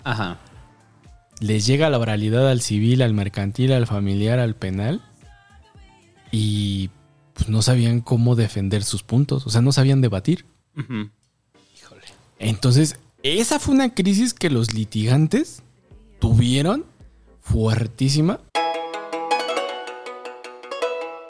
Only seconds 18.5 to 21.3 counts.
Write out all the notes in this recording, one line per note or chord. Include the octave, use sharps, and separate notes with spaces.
E3 E5 G#5
E3
G#3
E3
B3 G#5
F#5
B2 E5
C#5 F#5
B2
B2
B3
B2
B2
B2
C#5
B3 B4 E5
E3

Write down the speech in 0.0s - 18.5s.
Ajá. les llega la oralidad al civil, al mercantil, al familiar, al penal, y pues, no sabían cómo defender sus puntos, o sea, no sabían debatir. Ujú. Entonces, esa fue una crisis que los litigantes tuvieron fuertísima